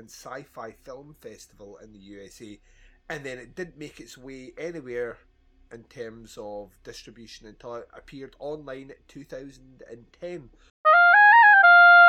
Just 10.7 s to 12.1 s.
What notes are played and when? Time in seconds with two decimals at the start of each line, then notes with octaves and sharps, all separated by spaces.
10.85 D#5
10.94 F5
11.14 G#5
11.32 A#5
11.43 G#5
11.53 G5
11.63 F5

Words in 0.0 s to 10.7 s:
Sci-Fi Film Festival in the USA, and then it didn't make its way anywhere in terms of distribution until it appeared online in 2010,